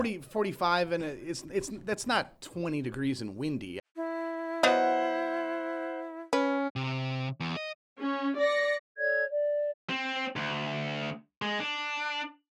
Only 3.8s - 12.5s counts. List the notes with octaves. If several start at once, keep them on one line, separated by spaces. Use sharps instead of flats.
E4
F#3 B3 C5 D#5 F#5
C#4 B4
C3
E2
D#5
C#4
D5 A#6 C#7
A4 C#5 D5 G#6
D5
C4
D2
G#3
D4